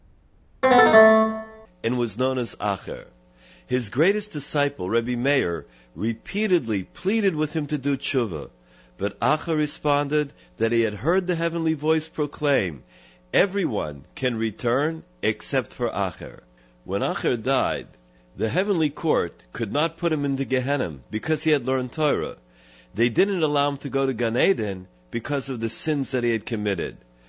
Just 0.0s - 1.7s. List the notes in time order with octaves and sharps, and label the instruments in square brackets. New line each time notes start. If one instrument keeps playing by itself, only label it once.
[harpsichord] C4
B3
A4
D#4
A3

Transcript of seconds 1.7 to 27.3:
and was known as Acher. His greatest disciple, Rebbe Meir, repeatedly pleaded with him to do tshuva, but Acher responded that he had heard the heavenly voice proclaim, Everyone can return except for Acher. When Acher died, the heavenly court could not put him into Gehenna because he had learned Torah. They didn't allow him to go to Gan Eden because of the sins that he had committed.